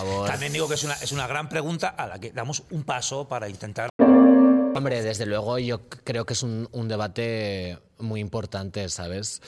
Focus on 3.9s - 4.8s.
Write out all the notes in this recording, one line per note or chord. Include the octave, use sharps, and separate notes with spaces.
A#3 C4 C#5 D5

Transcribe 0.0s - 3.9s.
favor. También digo que es una, es una gran pregunta a la que damos un paso para intentar.